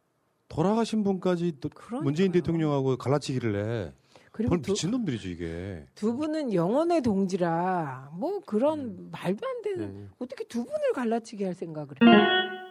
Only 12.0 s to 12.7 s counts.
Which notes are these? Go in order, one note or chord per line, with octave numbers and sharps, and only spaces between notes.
A#3
F4
G#3
F#4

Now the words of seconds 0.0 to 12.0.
돌아가신 분까지 또 문재인 대통령하고 갈라치기를 해. 그리고 그건 두- 미친놈들이죠 이게. 두 분은 영혼의 동지라 뭐 그런 말도 안 되는 어떻게 두 분을 갈라치게 할 생각을